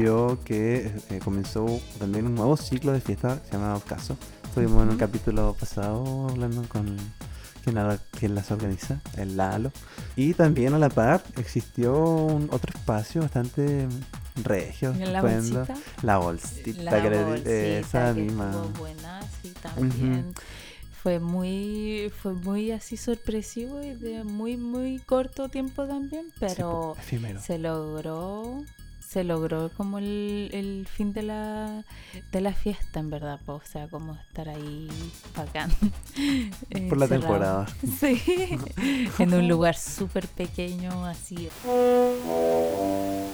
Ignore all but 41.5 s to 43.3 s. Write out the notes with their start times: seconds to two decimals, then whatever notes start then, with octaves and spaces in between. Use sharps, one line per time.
41.64 B3
42.24 E2
42.69 G2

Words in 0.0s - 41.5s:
dio que eh, comenzó también un nuevo ciclo de fiesta que se llama Caso. Estuvimos en un capítulo pasado hablando con quien, la- quien las organiza, el Lalo. Y también a la par existió un otro espacio bastante regio. La estupendo. bolsita. La bolsita, La que bolsita eh, esa que misma. buena, sí, también. Fue muy, fue muy así sorpresivo y de muy, muy corto tiempo también, Sí, pero efímero. se logró, se logró como el, el fin de la, de la fiesta, en verdad, po, o sea, como estar ahí bacán. eh, Por la temporada. Sí, en un lugar súper pequeño, así.